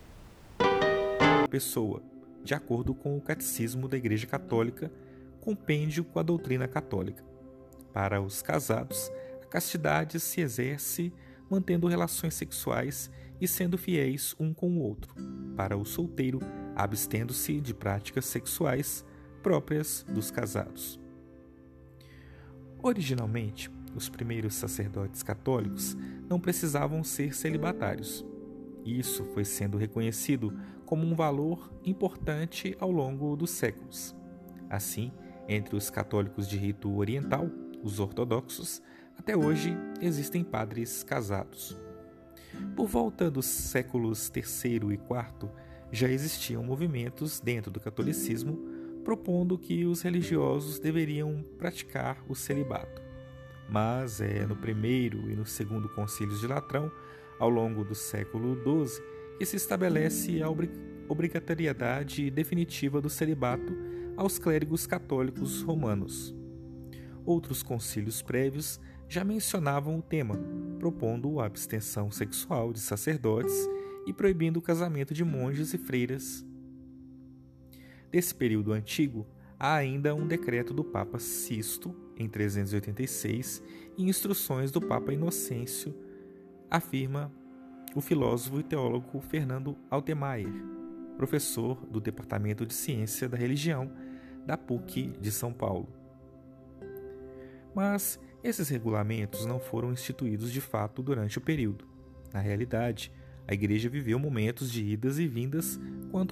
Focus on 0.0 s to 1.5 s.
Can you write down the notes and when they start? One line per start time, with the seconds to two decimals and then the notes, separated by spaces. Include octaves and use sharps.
0.60 G4 B4
0.81 D#5
1.20 C3 D4 G#4 A4